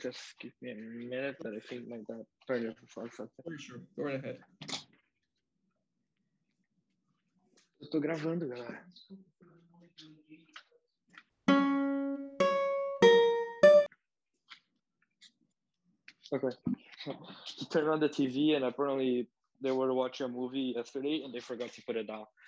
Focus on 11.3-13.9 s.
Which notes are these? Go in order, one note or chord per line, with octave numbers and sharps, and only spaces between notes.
C#4
C#5
A#4
D5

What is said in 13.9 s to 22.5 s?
Okay. Turn on the TV and apparently they were watching a movie yesterday and they forgot to put it down.